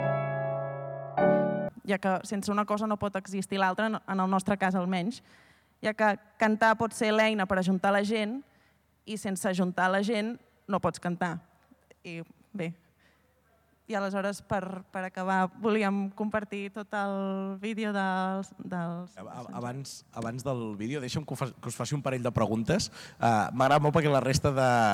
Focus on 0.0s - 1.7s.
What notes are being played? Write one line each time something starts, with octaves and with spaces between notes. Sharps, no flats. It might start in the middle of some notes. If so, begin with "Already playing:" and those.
Already playing: C#3 G3 C#4 C#5 E5
D3 F#3 A3 C#4 D5 F#5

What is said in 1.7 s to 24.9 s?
ja que sense una cosa no pot existir l'altra, en el nostre cas almenys, ja que cantar pot ser l'eina per ajuntar la gent i sense ajuntar la gent no pots cantar. I bé, i aleshores per, per acabar volíem compartir tot el vídeo dels... dels... Abans, abans del vídeo, deixa'm que, que us faci un parell de preguntes. Uh, M'agrada molt perquè la resta de,